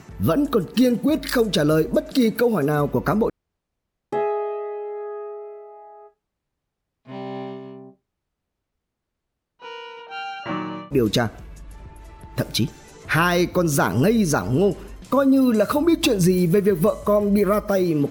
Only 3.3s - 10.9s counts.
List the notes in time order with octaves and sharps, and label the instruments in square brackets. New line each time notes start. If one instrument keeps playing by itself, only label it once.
[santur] G#4 D#5 E5
[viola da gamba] C3 G3
[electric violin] A#4 B4
G5 F6
[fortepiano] A#2 D#3 F#3 [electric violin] D5